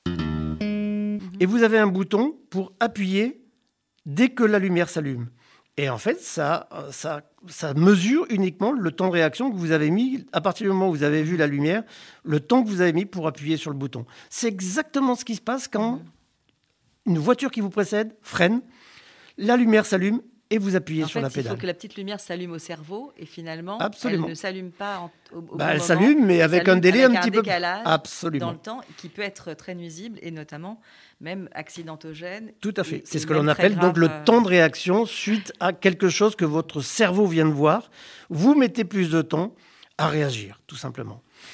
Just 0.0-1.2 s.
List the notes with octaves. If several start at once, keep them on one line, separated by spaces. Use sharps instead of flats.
F2
D#2
G#3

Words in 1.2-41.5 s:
et vous avez un bouton pour appuyer dès que la lumière s'allume. Et en fait, ça, ça, ça mesure uniquement le temps de réaction que vous avez mis à partir du moment où vous avez vu la lumière, le temps que vous avez mis pour appuyer sur le bouton. C'est exactement ce qui se passe quand une voiture qui vous précède freine, la lumière s'allume et vous appuyez sur la pédale. Il faut que la petite lumière s'allume au cerveau et finalement, Absolument. elle ne s'allume pas au, au bah, Elle s'allume, mais avec un délai un petit peu Absolument. dans le temps qui peut être très nuisible et notamment même accidentogène. Tout à fait. C'est ce que l'on appelle donc le euh, temps de réaction suite à quelque chose que votre cerveau vient de voir. Vous mettez plus de temps à réagir, tout simplement.